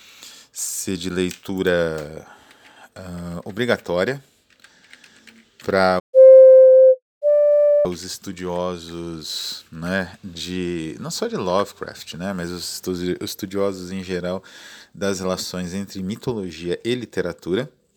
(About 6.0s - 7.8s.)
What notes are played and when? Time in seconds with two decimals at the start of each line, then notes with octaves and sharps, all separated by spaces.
6.15 C5
7.23 D5